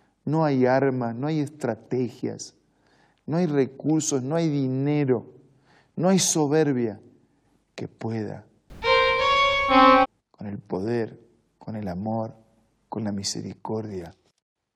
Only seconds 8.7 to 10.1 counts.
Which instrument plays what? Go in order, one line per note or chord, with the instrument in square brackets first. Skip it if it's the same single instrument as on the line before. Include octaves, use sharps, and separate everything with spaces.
[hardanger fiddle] A#4 C5
C#5
[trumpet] C4 [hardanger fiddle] C#4